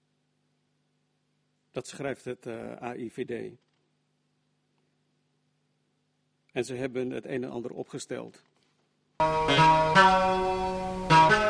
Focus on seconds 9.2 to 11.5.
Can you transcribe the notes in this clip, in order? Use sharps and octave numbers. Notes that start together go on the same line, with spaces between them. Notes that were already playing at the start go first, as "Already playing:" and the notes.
Already playing: D#3
C#3
D#3
F#3
D#3
G#3